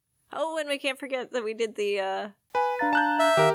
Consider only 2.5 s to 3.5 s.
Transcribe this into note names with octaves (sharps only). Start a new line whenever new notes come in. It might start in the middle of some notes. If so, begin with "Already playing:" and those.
B4 G#5
D4 F5 A#5 A6
A5 F#6 G6
E5
D#3 G4 A#4 F5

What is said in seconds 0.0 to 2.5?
Oh, and we can't forget that we did the uh,